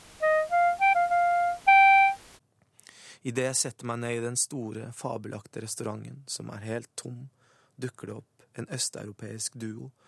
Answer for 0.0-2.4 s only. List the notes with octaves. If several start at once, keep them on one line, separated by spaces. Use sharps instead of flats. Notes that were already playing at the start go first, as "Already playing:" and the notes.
D#5
F5
G5
F5
F5
G5